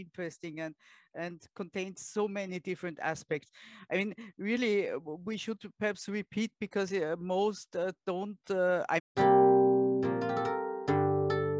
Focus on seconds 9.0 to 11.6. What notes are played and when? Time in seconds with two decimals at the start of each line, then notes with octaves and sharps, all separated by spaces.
9.17 C3 G3 A#3 G4
10.03 A#2 F3 A#3
10.21 F4
10.29 G4
10.37 A4
10.45 A#4
10.88 G2 D3 G3
11.30 A4